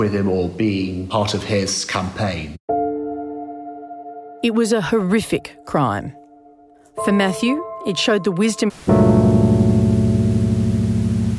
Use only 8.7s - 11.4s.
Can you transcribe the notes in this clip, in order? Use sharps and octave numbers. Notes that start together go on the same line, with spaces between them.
C#2 G2 A#2 F#3 A3 A#3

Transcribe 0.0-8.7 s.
with him or been part of his campaign. It was a horrific crime. For Matthew, it showed the wisdom